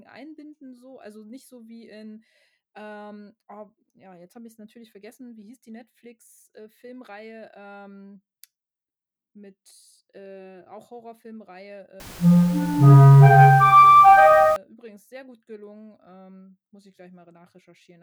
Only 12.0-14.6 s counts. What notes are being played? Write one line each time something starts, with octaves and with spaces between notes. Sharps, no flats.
F3
D4
C#3
G5
D6
G5
D#5